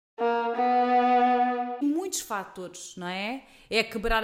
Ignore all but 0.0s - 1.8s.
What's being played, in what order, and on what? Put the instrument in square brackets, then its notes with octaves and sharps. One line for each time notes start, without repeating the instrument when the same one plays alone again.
[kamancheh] A#3
B3